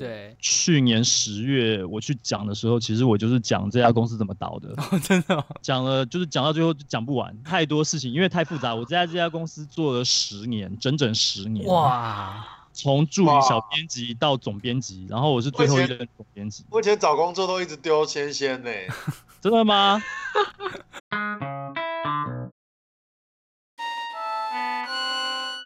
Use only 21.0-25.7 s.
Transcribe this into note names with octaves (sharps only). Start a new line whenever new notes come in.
G#3
C#3
E4
D3
B1
A#5
E5 A5
B3
C4 F#6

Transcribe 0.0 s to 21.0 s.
对，去年十月我去讲的时候，其实我就是讲这家公司怎么倒的， 哦，真的哦、讲了就是讲到最后就讲不完，太多事情，因为太复杂。我在这家公司做了十年，整整十年，哇，从助理小编辑到总编辑，然后我是最后一任总编辑。我以前找工作都一直丢仙仙呢，真的吗？